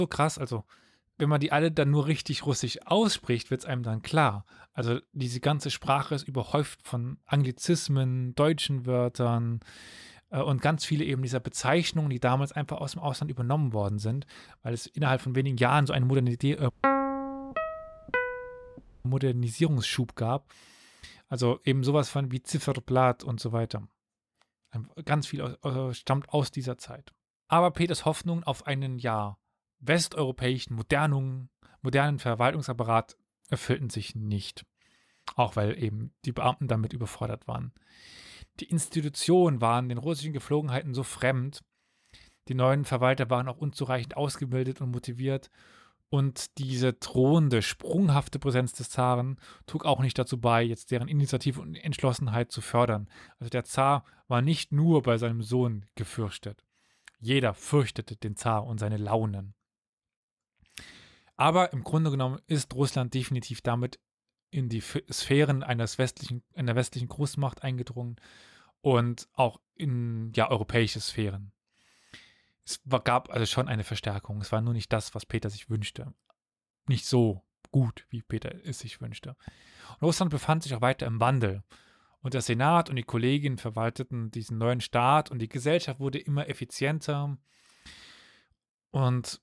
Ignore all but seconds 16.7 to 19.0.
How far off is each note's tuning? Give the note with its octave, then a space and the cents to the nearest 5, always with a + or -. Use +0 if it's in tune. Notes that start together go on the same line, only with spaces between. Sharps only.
C#4 -40
D#5 +45
B4 +10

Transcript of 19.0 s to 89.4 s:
Modernisierungsschub gab. Also eben sowas von wie Zifferblatt und so weiter. Ähm, Ganz viel äh, stammt aus dieser Zeit. Aber Peters Hoffnung auf einen ja westeuropäischen, modernen, modernen Verwaltungsapparat erfüllten sich nicht. Auch weil eben die Beamten damit überfordert waren. Die Institutionen waren den russischen Geflogenheiten so fremd. Die neuen Verwalter waren auch unzureichend ausgebildet und motiviert. Und diese drohende, sprunghafte Präsenz des Zaren trug auch nicht dazu bei, jetzt deren Initiative und Entschlossenheit zu fördern. Also der Zar war nicht nur bei seinem Sohn gefürchtet. Jeder fürchtete den Zar und seine Launen. Aber im Grunde genommen ist Russland definitiv damit in die Sphären eines westlichen, einer westlichen Großmacht eingedrungen und auch in ja, europäische Sphären. Es gab also schon eine Verstärkung. Es war nur nicht das, was Peter sich wünschte. Nicht so gut, wie Peter es sich wünschte. Und Russland befand sich auch weiter im Wandel. Und der Senat und die Kollegien verwalteten diesen neuen Staat und die Gesellschaft wurde immer effizienter. Und